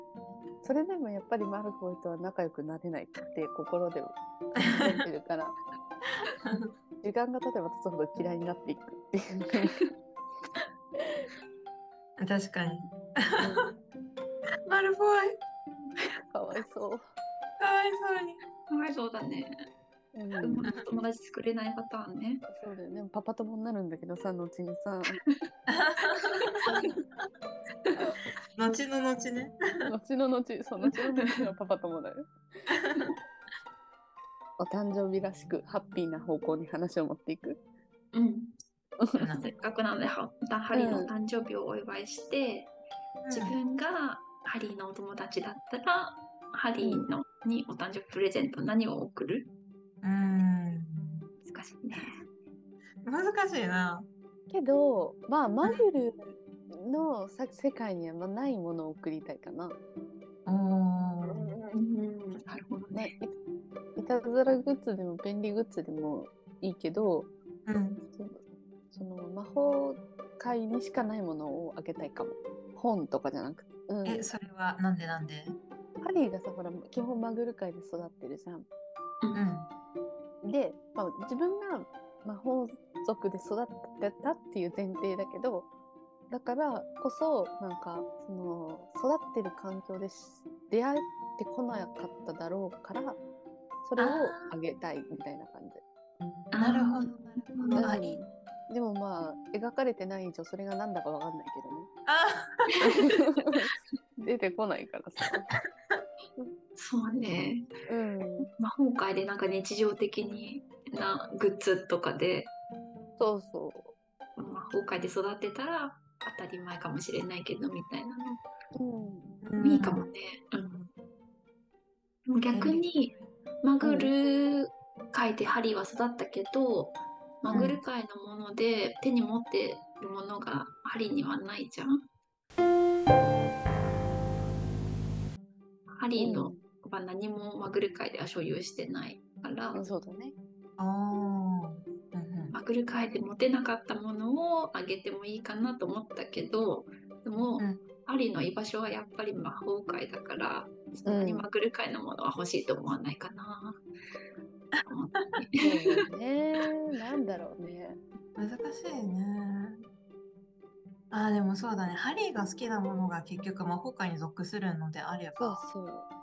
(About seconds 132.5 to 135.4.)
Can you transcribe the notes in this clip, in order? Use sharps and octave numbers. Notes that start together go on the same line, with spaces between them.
F4
A2 D3 D4 C5 G5
G#1 F#2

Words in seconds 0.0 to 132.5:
それでもやっぱりマルフォイとは仲良くなれないって心で 思ってるから時間が経てば経つほど嫌いになっていくっていう。確かに。マルフォイかわいそう。かわいそうに。かわいそうだね。うん友達作れないパターンね。そうだよね。パパ友になるんだけどさ、後にさ、後の後ね。後の後、そう、後の後はパパ友だよ。お誕生日らしくハッピーな方向に話を持っていく。うん。せっかくなのでハハリーの誕生日をお祝いして、自分がハリーのお友達だったら、ハリーのにお誕生日プレゼント何を送る？うん。難しいね。難しいな。けど、まあ、マグルのさ世界にはまあないものを送りたいかな。うん、なるほどね。いたずらグッズでも便利グッズでもいいけど、うん。そその魔法界にしかないものをあげたいかも。本とかじゃなくて。うん、え、それはなんでなんで？ハリーがさ、ほら、基本マグル界で育ってるじゃん。うん。で、まあ、自分が魔法族で育ってたっていう前提だけどだからこそなんかその育ってる環境でし出会ってこなかっただろうからそれをあげたいみたいな感じ。なるほど、なるほど。でもまあ描かれてない以上それが何だかわかんないあけどね。出てこないからさ。そうね。うん、魔法界でなんか日常的になグッズとかで。そうそう。魔法界で育ってたら当たり前かもしれないけどみたいなの。うん。うんいいかもね。うん、逆にマグル界でハリーは育ったけど、マグル界のもので手に持ってるものがハリーにはないじゃん。